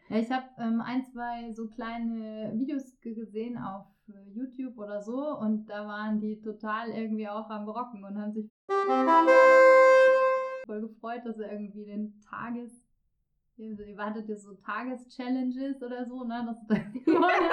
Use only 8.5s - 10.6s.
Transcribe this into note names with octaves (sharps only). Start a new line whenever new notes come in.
G4
C4
E4
C5